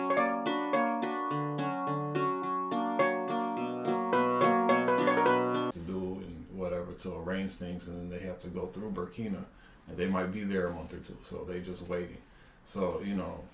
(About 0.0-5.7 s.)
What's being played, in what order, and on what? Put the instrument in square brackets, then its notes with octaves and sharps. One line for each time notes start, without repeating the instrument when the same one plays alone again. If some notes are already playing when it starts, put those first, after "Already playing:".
Already playing: [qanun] F#3 C#4
[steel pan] C#5
[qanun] A#3 [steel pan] D5
[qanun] D4 F#4 B4
[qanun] A#3 [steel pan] C#5
[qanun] D4 F#4 B4
D3
F#3 C#4 F#4
D3
F#3 C#4 F#4
F#3
A#3 D4
[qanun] F#3 [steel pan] C#5
[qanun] A#3 D4
B2
F#3 A#3
[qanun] B2 [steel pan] B4
[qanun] F#3 A#3 [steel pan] C#5
[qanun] B2 [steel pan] C#5
[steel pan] B4
[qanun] F#3 B3 D4
[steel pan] C#5
A#4
[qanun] B2 [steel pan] B4
[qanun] D4